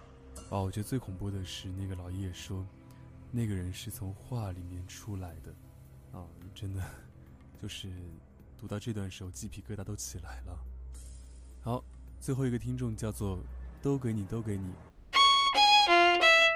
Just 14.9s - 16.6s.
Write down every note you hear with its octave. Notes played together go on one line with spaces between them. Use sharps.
C#6
G#5
F4
E5